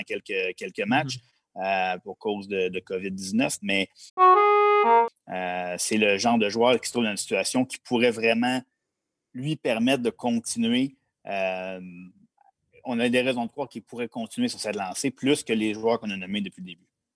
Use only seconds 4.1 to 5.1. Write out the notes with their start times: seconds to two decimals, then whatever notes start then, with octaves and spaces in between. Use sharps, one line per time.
4.19 F#4
4.35 G#4
4.84 A#3